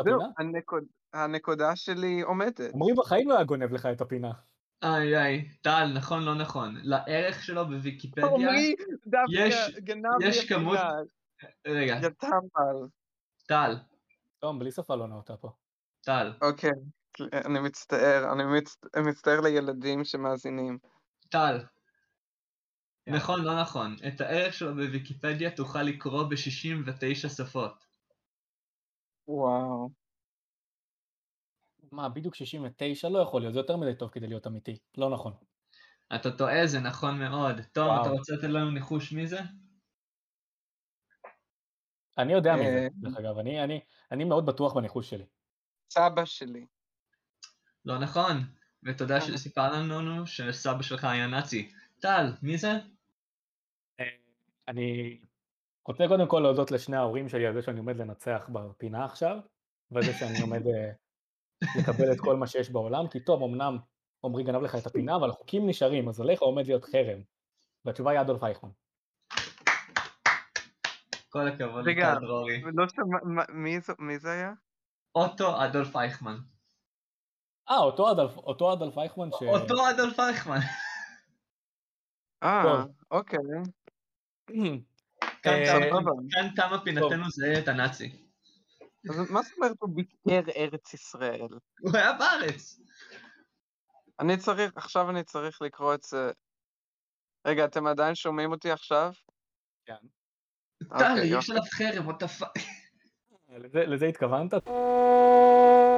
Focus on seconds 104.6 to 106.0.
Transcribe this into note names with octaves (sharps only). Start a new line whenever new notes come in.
B3